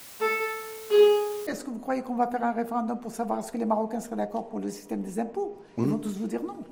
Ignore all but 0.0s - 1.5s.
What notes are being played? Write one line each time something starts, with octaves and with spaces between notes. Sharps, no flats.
A4
G#4